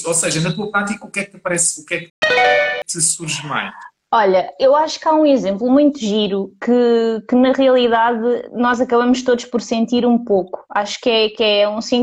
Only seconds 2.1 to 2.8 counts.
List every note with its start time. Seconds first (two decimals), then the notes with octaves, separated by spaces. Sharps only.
2.23 D#5
2.30 B4
2.37 F#5
2.44 D5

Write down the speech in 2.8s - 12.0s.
te surge mais? Olha, eu acho que há um exemplo muito giro que, que na realidade nós acabamos todos por sentir um pouco. Acho que é, que é um